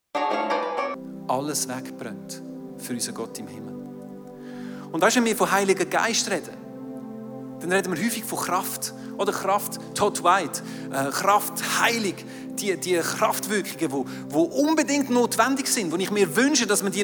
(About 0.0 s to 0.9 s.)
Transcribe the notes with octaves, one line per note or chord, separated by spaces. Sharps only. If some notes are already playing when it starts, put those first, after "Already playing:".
D4 F#4 G#4 C#5 A#5
F3 A3 E4 C#5 F5
B4 C5 D5 G#5 A#5
B4
C4 C#5 D5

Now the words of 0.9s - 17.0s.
Alles wegbrennt für unseren Gott im Himmel. Und weißt wenn wir von Heiligen Geist reden, dann reden wir häufig von Kraft. Oder Kraft, Todd White, äh, Kraft, Heilig, die, die Kraftwirkungen, die, die unbedingt notwendig sind, wo ich mir wünsche, dass wir die